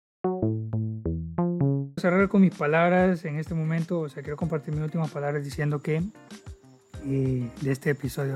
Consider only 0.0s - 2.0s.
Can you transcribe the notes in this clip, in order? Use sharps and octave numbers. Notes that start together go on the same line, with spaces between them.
F#3
A2
A2
E2
F3
C#3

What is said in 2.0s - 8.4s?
cerrar con mis palabras en este momento, o sea, quiero compartir mis últimas palabras diciendo que, eh, de este episodio